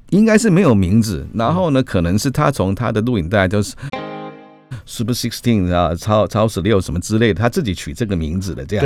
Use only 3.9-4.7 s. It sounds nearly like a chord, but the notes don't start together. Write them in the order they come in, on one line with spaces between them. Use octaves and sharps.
C4 G#3 D#3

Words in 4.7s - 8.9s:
Super Sixteen 啊，超超十六什么之类的，他自己取这个名字的这样。